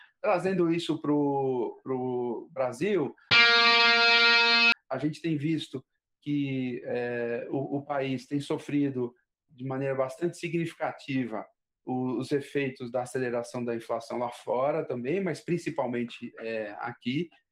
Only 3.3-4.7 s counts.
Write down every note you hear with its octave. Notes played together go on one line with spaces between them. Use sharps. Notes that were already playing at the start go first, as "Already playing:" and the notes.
A#3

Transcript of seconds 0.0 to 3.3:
Trazendo isso para o Brasil,